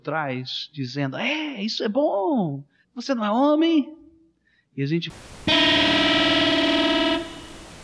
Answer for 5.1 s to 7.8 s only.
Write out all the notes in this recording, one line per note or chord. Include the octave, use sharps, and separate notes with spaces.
D#4 E4